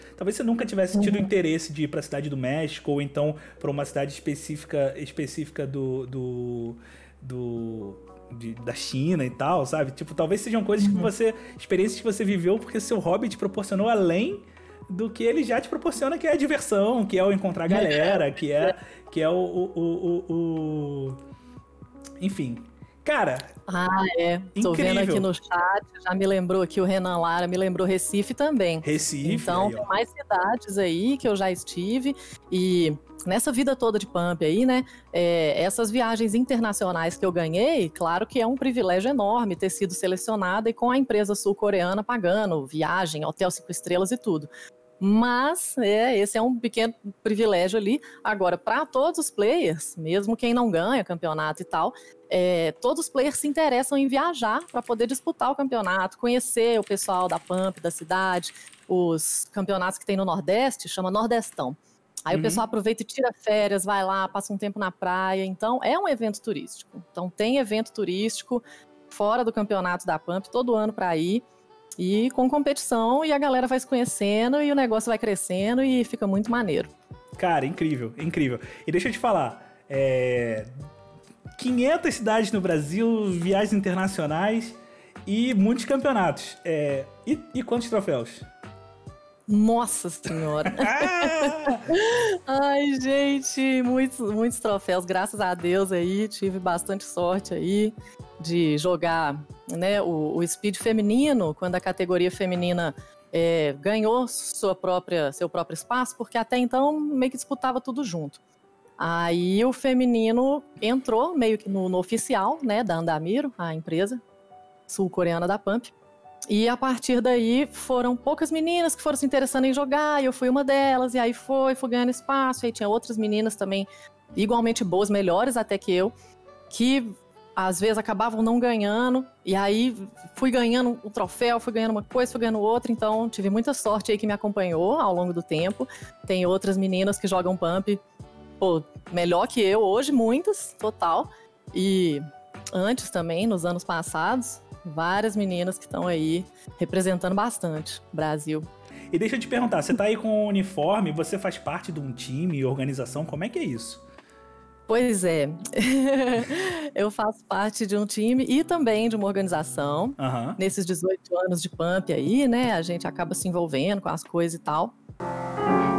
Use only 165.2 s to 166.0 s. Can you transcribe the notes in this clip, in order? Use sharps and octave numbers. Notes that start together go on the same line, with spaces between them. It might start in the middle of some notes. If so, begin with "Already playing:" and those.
Already playing: C2 C3 F3
G#4
D2 C#3 F#3 G4